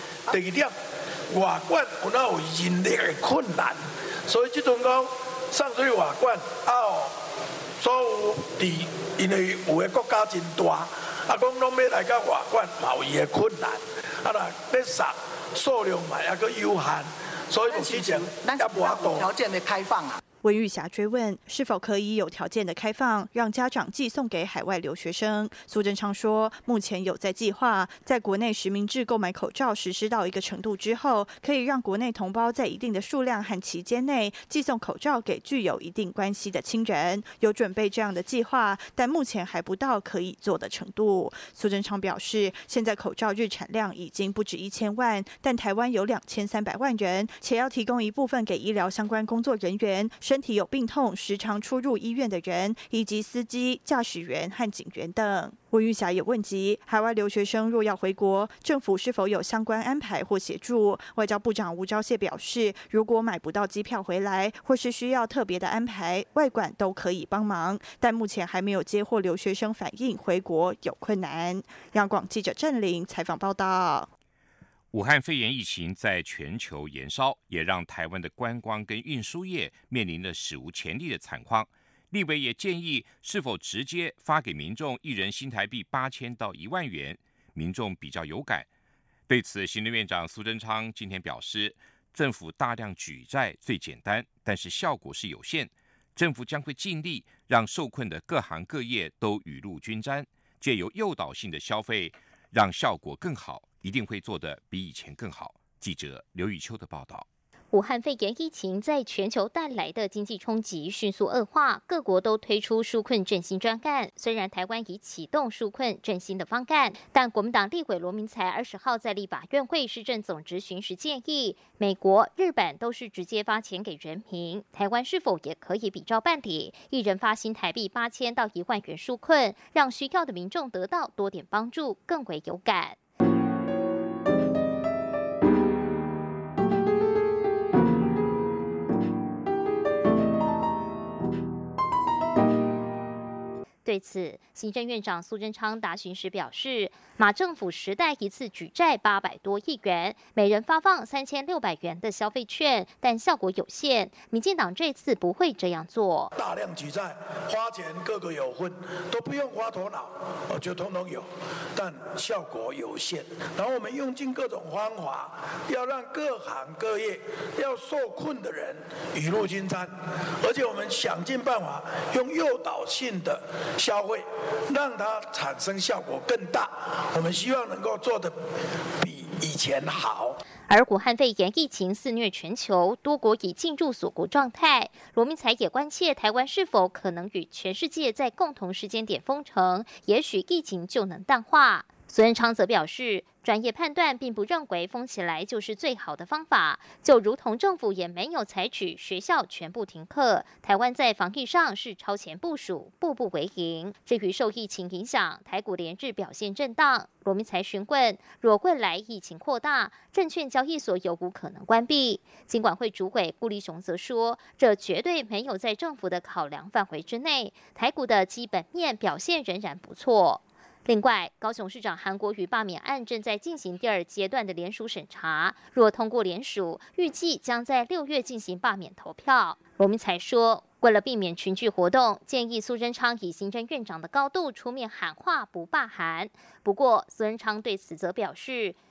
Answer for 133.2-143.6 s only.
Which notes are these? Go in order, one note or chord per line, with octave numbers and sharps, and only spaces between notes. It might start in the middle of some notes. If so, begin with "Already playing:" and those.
Already playing: A2 F3 A#3 C#4 F#4
C#5
F2 C3 D#3 G#3 C4 D5
D#5
E5
D5
D#2 D#3 G3 B3 G#4
A#2 F#3 A3 G4
G4
G#4
A4
G#4
G4
E2 C#3 F3 A#3 F#4
G4
G#4
A2 F#3 A#3 D4
G4
G#4
D5
E2 C3 E3 A3 D5
D#5
D#5
A#5
A5
A#5
E2 B2 G3
C6
B5
A#5
E5
A#2 G3 A#3 D#4 G4 D#5